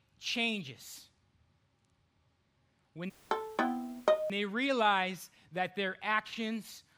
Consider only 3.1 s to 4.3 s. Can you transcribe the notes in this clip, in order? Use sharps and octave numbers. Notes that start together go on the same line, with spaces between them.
A4
B3 C4 E4
D#5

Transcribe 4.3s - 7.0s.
they realize that their actions,